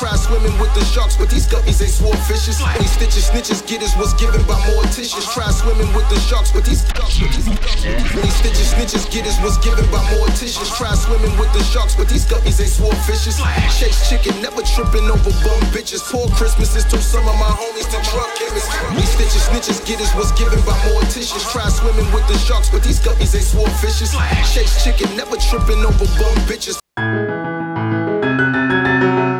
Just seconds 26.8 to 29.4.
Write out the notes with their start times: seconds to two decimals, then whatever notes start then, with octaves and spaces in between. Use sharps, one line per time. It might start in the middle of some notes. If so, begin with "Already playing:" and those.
26.97 A2 G#6
27.13 G#3
27.29 E3
27.44 E3
27.60 E3
27.76 A2
27.91 E3
28.07 G#3
28.22 C3 G#6
28.38 C3 F#6
28.54 C3 A6
28.70 F#3 G#6
28.85 C3 A6
29.01 F#3
29.17 C3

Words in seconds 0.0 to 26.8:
Try swimming with the sharks, but these guppies ain't swore fishes. Only stitches snitches get is what's given by morticians. Try swimming with the sharks, but these Only stitches snitches uh-huh. get is what's given by morticians. Try swimming with the sharks, but these guppies ain't swore fishes. Chase uh-huh. chicken, never tripping over bum bitches. Poor Christmases told some of my homies to drug chemists. Only stitches snitches get is what's given by morticians. Try swimming with the sharks, but these guppies ain't swore fishes. Chase chicken, never tripping over bum bitches.